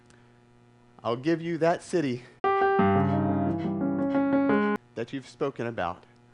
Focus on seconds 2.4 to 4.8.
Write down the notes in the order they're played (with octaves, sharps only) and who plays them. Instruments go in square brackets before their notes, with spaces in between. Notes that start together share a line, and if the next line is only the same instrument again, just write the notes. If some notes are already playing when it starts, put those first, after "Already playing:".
[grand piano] G4
G4
G2
C#3
D#4
C#3
E3
G3
C#4
C#4
C#4
C#4
G#3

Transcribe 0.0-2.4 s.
I'll give you that city